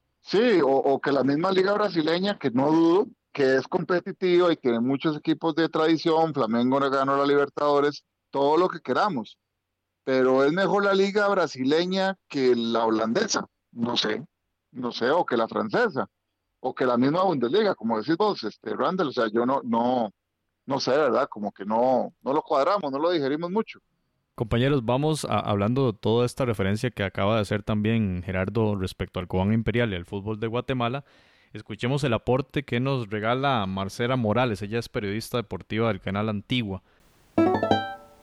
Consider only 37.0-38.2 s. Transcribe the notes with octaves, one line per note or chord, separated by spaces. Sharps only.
E4
F#4
A5
E5
G5